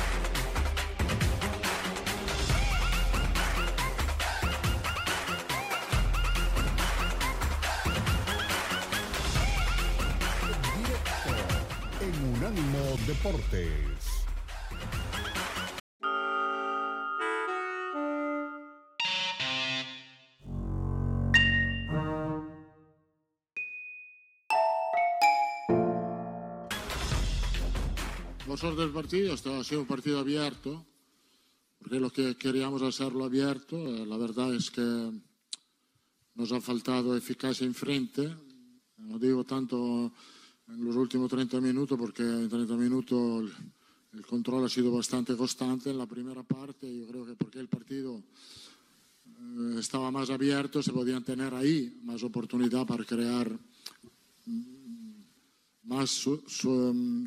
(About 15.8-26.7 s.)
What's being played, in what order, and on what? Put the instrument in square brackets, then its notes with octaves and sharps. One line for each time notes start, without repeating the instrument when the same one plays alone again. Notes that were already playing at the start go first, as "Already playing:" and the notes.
[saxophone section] A3 C#4 G4 [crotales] D#6 F6
[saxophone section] E4 F#4 A4
F#4
D4
[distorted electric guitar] C#5 A#5
C3
[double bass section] F#1
[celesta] A#6 F7
[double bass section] D#3
[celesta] D#7
[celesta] E5 F#5 A#5 [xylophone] A5
[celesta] F5 C#7
[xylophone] G#5 D7
[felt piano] A#1 A3 F4